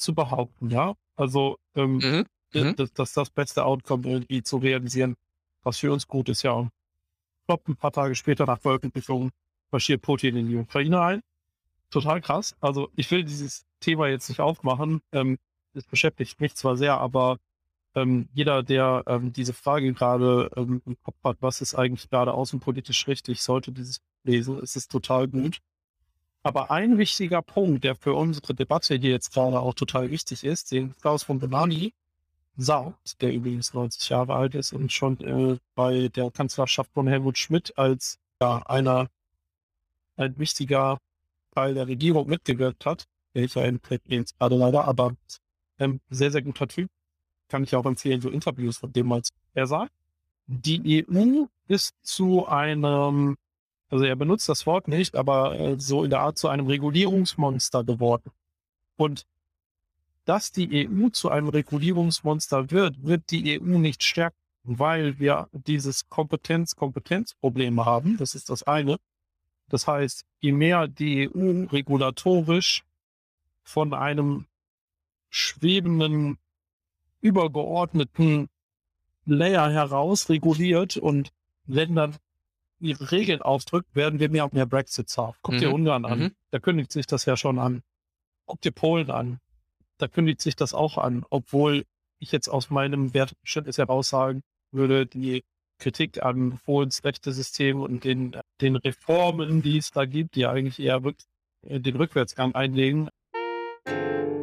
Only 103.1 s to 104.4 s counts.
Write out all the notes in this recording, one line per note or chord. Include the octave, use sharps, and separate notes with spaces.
F4 A#4
G2 D3 E3 B3 C4 F4 G#4